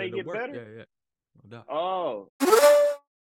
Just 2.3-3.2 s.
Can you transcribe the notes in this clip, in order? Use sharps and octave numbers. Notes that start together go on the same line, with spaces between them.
C#4
F#4
A4
A#4
D5